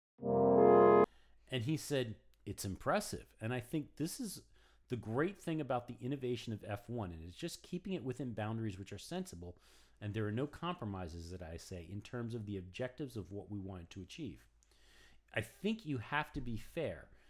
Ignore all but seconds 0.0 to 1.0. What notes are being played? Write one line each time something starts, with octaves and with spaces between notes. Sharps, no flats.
F2 C3 G3 A#3
F4 G#4